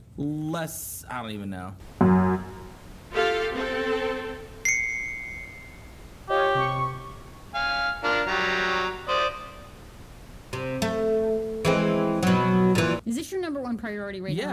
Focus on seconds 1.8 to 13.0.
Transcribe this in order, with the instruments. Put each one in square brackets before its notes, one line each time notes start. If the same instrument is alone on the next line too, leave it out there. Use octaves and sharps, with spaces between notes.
[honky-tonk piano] F#2
[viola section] F4 G4 A4 F5
C4 A4
[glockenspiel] C7 C#7
[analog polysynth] F4 C#5 D#5 [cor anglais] G4
[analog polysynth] C3 C#6
[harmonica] F5 G#5
D4 F4 A#4
F#3 G3 A#5
C5 D5 D#6
[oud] C3
A3
E3 G#3 C4
B2 F#3
A#2 E3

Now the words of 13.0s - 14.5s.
Is this your number one priority right now?